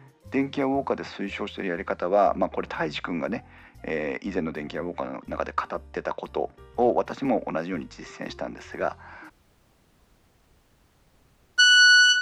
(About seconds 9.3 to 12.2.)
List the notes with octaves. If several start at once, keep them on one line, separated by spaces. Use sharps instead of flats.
F#6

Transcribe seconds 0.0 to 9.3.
電気屋ウォーカーで推奨しているやり方は、まあ、これ太一くんがね、えー、以前の電気屋ウォーカーの中で語ってたことを私も同じように実践したんですが